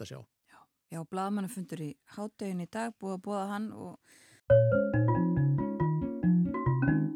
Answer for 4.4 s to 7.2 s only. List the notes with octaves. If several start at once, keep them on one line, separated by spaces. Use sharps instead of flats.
A#2 C#5
G#3 C#4 C5
A#2 D#4
F4
F3 C4 D#4
C#3 D#4
G#3 C#4 F4
D#3 F4
A#3 C#4
F3 D#4
A#3 C#4
F#4
C3 F4
C#4
D#3 G#3 C4 D#4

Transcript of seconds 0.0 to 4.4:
að sjá. Já, Já blaðmannu fundur í háttegin í dag, búið að búa hann og